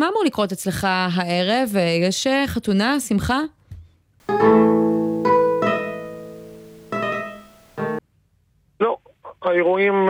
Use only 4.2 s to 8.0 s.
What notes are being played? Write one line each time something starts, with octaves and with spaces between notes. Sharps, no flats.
G#4
A2 E3 A3 A4
B4
D#5 E5
E5
D#5
E5
D#3 A3